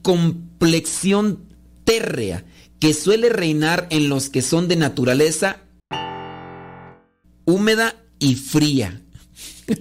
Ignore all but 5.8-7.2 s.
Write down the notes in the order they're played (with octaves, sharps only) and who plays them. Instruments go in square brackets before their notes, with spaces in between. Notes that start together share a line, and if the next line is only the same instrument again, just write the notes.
[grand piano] F1 G4 A5 F7 F#7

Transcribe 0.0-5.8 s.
complexión térrea que suele reinar en los que son de naturaleza